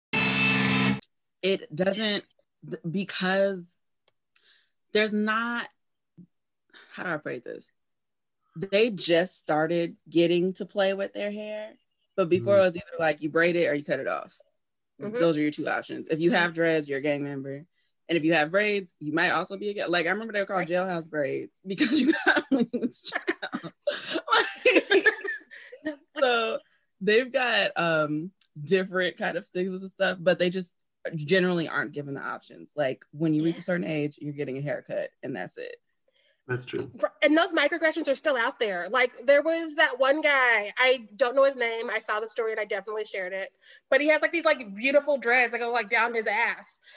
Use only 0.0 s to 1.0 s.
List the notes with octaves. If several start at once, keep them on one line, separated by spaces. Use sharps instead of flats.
C2 A4